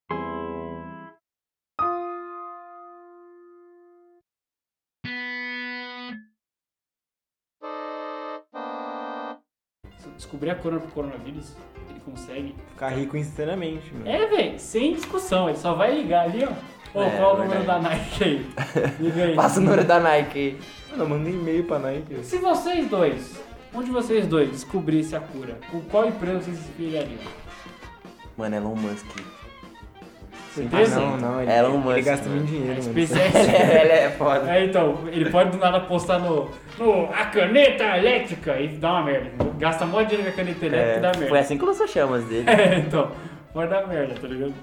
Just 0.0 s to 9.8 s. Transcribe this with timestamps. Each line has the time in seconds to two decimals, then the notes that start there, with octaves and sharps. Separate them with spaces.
0.11 E2 E3 G3 C4 E4 G#4 C6
1.79 F4 D#6
5.05 B3
7.63 D#4 A4 C5 D5 D#5
8.55 A#3 B3 D4 C5 D#5 G5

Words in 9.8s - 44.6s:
descobrir a cura pro coronavírus, ele consegue. Ficar rico instantaneamente, mano. É, velho, sem discussão, ele só vai ligar ali, ó. Ô, É, qual o número verdade. da Nike aí? Liga aí. Passa o número da Nike aí. Mano, manda um e-mail pra Nike. Se vocês dois, onde vocês dois descobrissem a cura, com qual empresa vocês se inspirariam? Mano, Elon Musk. Certeza? Ah, não, não. Ele, Elon ele Musk, gasta mano. muito dinheiro, É. SpaceX. ele, é, ele é foda. É, então, ele pode do nada postar no, no a caneta elétrica e dá uma merda. Gasta mó dinheiro com a caneta elétrica e dá É, merda. foi assim que lançou chamas dele. É, então, pode dar merda, tá ligado?